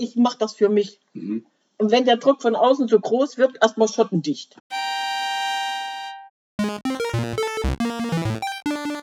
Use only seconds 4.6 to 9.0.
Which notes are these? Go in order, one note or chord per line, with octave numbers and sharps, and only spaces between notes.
G5 A#5
G#3
C4
A#4
A#2
A4
C2
A#3
E3
A2
G5
D4